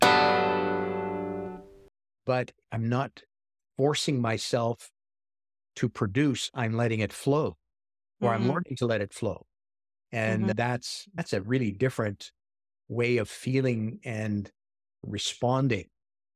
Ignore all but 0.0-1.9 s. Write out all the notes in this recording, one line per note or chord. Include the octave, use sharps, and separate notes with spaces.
G2 F#3 B3 D4 A4